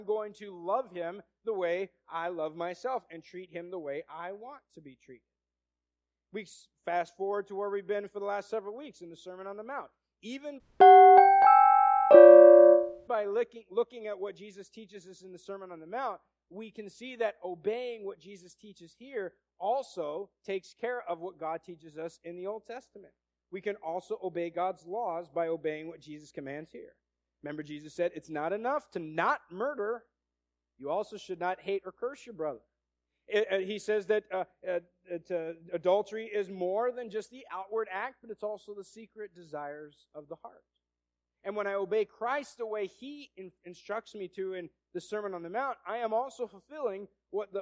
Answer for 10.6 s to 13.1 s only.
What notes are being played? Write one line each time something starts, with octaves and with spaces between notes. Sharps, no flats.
G4 F#5
G5
G5 G#5 E6
F4 C#5 D5